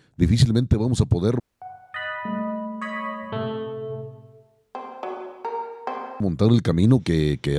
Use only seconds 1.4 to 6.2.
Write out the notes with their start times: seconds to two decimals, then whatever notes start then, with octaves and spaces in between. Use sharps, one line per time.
1.62 F#5
1.94 D#5 B5 F#6 A6
2.25 G3 A3
2.81 C#5 D#5 B5
3.32 A2 C3 A3
4.75 C4
5.03 F#3
5.45 A#4
5.87 C4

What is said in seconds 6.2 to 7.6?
montar el camino que, que